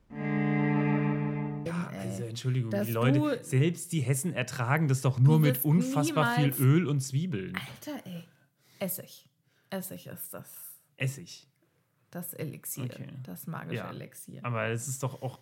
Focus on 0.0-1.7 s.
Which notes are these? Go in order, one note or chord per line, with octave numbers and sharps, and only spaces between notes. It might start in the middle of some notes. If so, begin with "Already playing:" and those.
D3 G#3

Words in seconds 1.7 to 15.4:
Ja, ey. also Entschuldigung, Dass die Leute, selbst die Hessen ertragen das doch nur mit unfassbar viel Öl und Zwiebeln. Alter, ey. Essig. Essig ist das, Essig. das Elixier. Okay. Das magische Ja. Elixier. Aber es ist doch auch.